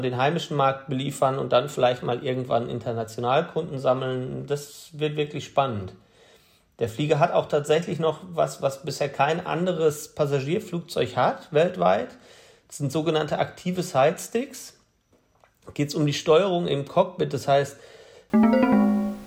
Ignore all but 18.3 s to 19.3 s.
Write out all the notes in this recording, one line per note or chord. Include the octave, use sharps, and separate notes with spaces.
A3
B3
C5
C4
G#3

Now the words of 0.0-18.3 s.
den heimischen Markt beliefern und dann vielleicht mal irgendwann international Kunden sammeln. Das wird wirklich spannend. Der Flieger hat auch tatsächlich noch was, was bisher kein anderes Passagierflugzeug hat, weltweit. Das sind sogenannte aktive Sidesticks. Geht es um die Steuerung im Cockpit, das heißt,